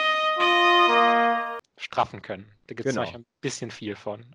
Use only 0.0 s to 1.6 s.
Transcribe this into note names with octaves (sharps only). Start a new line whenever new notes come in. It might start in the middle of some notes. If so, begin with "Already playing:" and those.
Already playing: D#5
F4 D#5
A#3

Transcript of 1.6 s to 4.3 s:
straffen können. Da gibt es Genau. manchmal ein bisschen viel von.